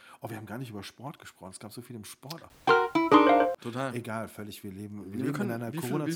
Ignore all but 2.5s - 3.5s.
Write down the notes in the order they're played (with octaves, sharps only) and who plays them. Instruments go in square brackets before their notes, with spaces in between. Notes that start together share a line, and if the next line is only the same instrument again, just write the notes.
[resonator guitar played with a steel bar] F#4 A#4 [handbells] G5 C6 F6
[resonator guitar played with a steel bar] E4
[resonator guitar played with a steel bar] D4 D#4 A#4 [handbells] G#4 C6
[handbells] C5 F5
C5